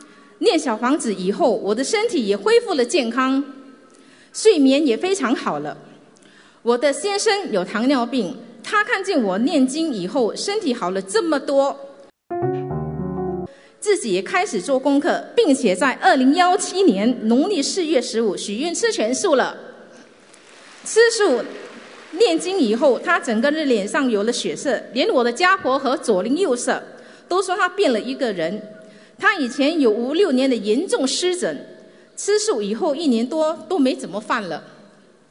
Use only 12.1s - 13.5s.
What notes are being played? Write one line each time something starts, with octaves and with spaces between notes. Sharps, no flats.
F4
C#3 F#4
D#2
F#3
F#4
F4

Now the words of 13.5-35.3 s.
自己也开始做功课，并且在二零幺七年农历四月十五许愿吃全素了。吃素念经以后，他整个人脸上有了血色，连我的家婆和左邻右舍都说他变了一个人。他以前有五六年的严重湿疹，吃素以后一年多都没怎么犯了。